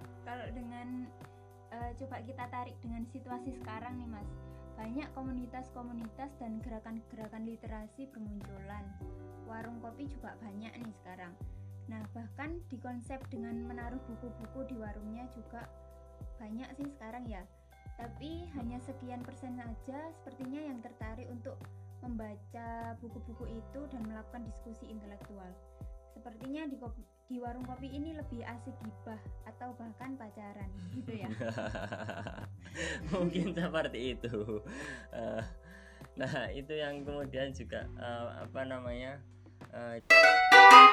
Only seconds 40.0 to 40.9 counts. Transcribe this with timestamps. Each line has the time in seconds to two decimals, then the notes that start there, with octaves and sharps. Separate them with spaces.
40.10 E5
40.23 F#5
40.52 G4 B4
40.71 C4 G#4 D#6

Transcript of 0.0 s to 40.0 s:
kalau dengan uh, coba kita tarik dengan situasi sekarang nih Mas. Banyak komunitas-komunitas dan gerakan-gerakan literasi bermunculan. Warung kopi juga banyak nih sekarang. Nah, bahkan di konsep dengan menaruh buku-buku di warungnya juga banyak sih sekarang ya. Tapi hanya sekian persen saja sepertinya yang tertarik untuk membaca buku-buku itu dan melakukan diskusi intelektual. Sepertinya di, kopi, di warung kopi ini lebih asik gibah atau bahkan pacaran, gitu ya. Mungkin seperti itu. Uh, nah, itu yang kemudian juga uh, apa namanya uh,